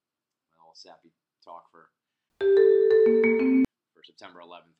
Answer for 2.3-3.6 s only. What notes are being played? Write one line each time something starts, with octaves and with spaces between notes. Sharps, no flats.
G4
A4
A4
A#3
A#3
C4